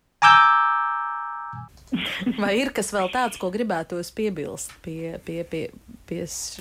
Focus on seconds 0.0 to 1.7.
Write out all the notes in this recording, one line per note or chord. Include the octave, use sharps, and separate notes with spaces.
G#5 A#5 D6 E6 G6